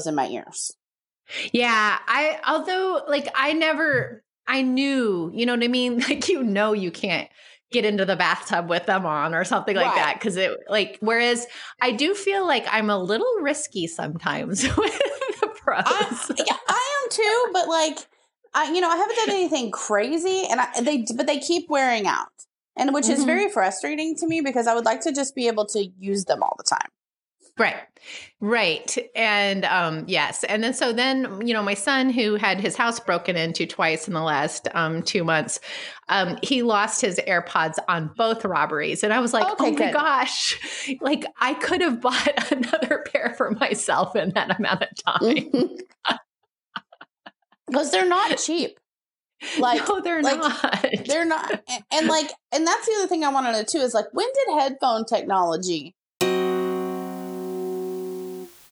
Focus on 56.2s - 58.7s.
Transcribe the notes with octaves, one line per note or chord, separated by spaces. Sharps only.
F#3 C4 F#4 D#5